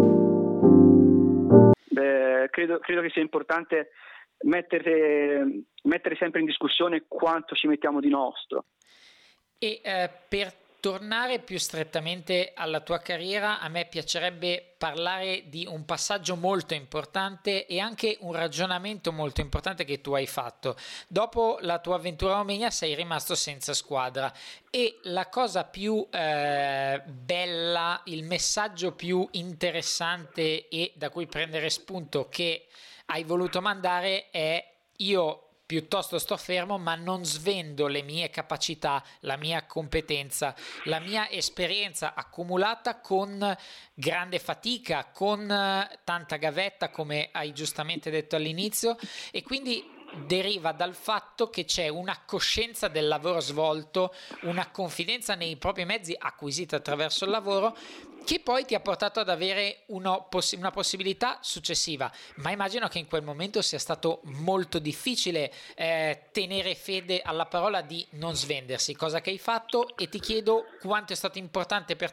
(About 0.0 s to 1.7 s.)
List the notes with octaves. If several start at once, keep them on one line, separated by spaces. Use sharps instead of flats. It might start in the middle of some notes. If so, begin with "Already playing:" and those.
Already playing: G#2 F3 A#3 D4 G4
G2 F3 C4 G4
A#2 G3 D4 G4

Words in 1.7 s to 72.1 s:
Eh, credo, credo, che sia importante mettere, mettere, sempre in discussione quanto ci mettiamo di nostro. E eh, per tornare più strettamente alla tua carriera, a me piacerebbe parlare di un passaggio molto importante e anche un ragionamento molto importante che tu hai fatto. Dopo la tua avventura a Romania sei rimasto senza squadra e la cosa più eh, bella, il messaggio più interessante e da cui prendere spunto che hai voluto mandare è io piuttosto sto fermo ma non svendo le mie capacità, la mia competenza, la mia esperienza accumulata con grande fatica, con tanta gavetta come hai giustamente detto all'inizio. E quindi deriva dal fatto che c'è una coscienza del lavoro svolto, una confidenza nei propri mezzi acquisita attraverso il lavoro che poi ti ha portato ad avere poss- una possibilità successiva. Ma immagino che in quel momento sia stato molto difficile eh, tenere fede alla parola di non svendersi, cosa che hai fatto e ti chiedo quanto è stato importante per